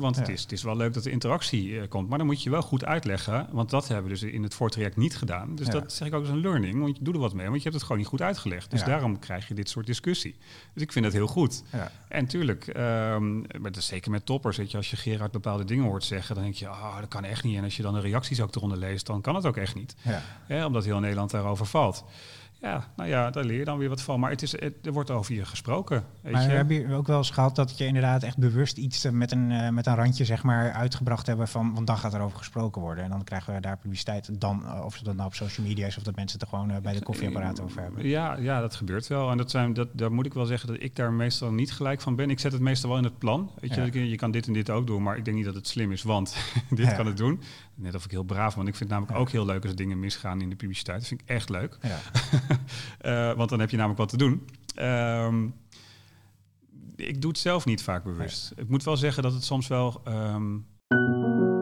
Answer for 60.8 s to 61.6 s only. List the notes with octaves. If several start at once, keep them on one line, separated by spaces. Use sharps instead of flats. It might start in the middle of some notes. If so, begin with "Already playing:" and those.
B2 F#6
B2
A#3
F#3